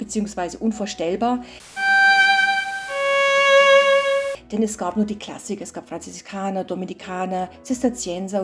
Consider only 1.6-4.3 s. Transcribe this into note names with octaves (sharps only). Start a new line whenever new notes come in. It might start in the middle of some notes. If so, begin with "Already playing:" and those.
G5
C#5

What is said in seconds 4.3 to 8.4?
denn es gab nur die Klassiker, es gab Franziskaner, Dominikaner, Zisterzienser